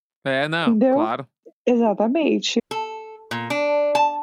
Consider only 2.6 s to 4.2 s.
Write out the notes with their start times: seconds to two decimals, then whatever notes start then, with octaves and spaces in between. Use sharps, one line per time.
2.71 A4
3.31 A#2
3.50 D4
3.95 A5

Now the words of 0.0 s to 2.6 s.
É, não, Entendeu? claro. Exatamente.